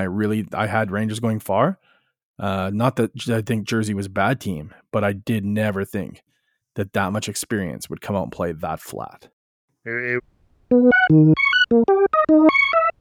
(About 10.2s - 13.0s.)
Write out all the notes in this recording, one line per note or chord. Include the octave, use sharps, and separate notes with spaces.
B3
F#5
D#3
C#6
F#6
A#3
G4
D#5
D#4
C#6
E5